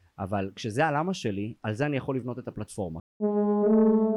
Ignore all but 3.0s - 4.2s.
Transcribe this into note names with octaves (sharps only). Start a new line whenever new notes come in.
G#3
A3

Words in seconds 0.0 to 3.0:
אבל כשזה הלמה שלי, על זה אני יכול לבנות את הפלטפורמה.